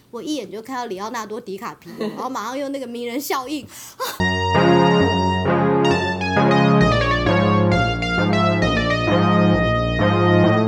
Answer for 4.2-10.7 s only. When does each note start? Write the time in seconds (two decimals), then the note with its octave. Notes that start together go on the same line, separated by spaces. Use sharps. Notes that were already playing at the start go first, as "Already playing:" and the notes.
Already playing: F#2 A#5
4.55 C#3 F3 G#3
5.01 F#2
5.45 C#3 F3 G#3
5.84 A#5
5.90 F#2 A5
6.21 G#5
6.36 C#3 F3 G#3
6.51 D#5
6.81 A#1 D#5
6.92 D5
7.01 C#5
7.11 D5
7.26 G#2 F3 C#5
7.72 A#1 F5
8.02 F5
8.18 G#2 F3
8.33 E5
8.62 A#1 D#5
8.77 D5
8.90 D#5
9.07 G#2 F3
9.53 A#1
9.99 G#2 F3
10.44 A2